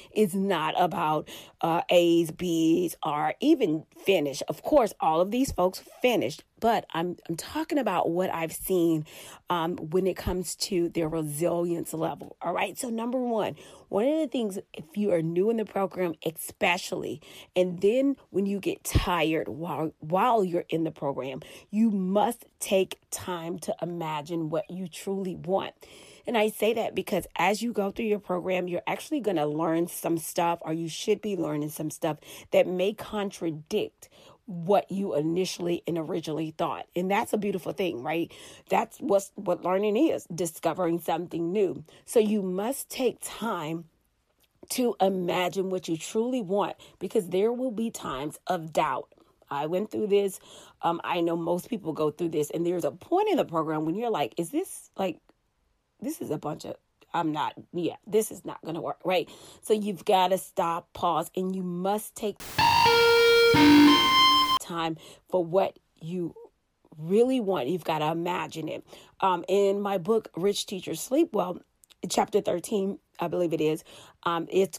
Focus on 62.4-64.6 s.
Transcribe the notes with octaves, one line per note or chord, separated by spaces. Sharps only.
A5 A#5
A#4
D4 A#5
C6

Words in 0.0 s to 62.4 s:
is not about uh, A's, B's, or even finish. Of course, all of these folks finished, but I'm I'm talking about what I've seen um, when it comes to their resilience level. All right. So number one, one of the things if you are new in the program, especially, and then when you get tired while while you're in the program, you must take time to imagine what you truly want. And I say that because as you go through your program, you're actually going to learn some stuff, or you should be learning some stuff that may contradict what you initially and originally thought. And that's a beautiful thing, right? That's what's, what learning is discovering something new. So you must take time to imagine what you truly want because there will be times of doubt. I went through this. Um, I know most people go through this, and there's a point in the program when you're like, is this like, this is a bunch of I'm not, yeah, this is not going to work, right? So you've got to stop, pause, and you must take